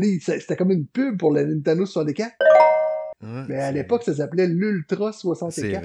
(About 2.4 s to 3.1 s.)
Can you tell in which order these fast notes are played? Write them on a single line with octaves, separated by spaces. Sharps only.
C#5 D#5 D6 F#5 A#5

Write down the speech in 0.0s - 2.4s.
C'était comme une pub pour la Nintendo 64.